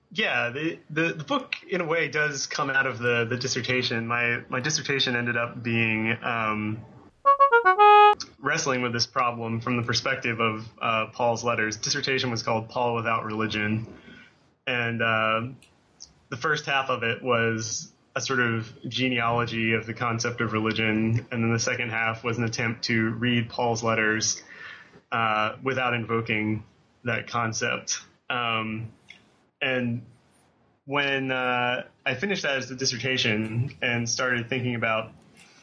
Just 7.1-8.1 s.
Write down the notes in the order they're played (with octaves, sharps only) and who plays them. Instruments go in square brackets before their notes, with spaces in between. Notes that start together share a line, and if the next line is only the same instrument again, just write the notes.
[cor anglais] C#5
C#5
A#4
F#4
G#4